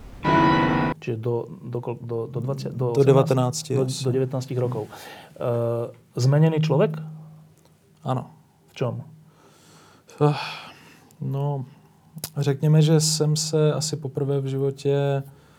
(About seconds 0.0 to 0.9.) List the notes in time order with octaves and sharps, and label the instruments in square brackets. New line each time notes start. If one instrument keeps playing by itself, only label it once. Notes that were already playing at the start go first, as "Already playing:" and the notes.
[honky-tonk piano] F#1 E4 [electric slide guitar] D#3 B3 [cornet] B5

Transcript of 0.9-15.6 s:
Čiže do, do, do, do, 20, do, do 19. Do, do 19 rokov. E, zmeněný člověk? Ano. V čom? Uh, no, řekněme, že jsem se asi poprvé v životě